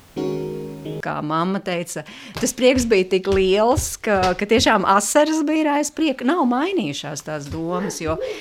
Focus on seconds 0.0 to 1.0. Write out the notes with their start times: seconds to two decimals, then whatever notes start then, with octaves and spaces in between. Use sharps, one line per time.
0.16 D#3 G#3 C#4 F#4 A#4
0.85 D#3 G#3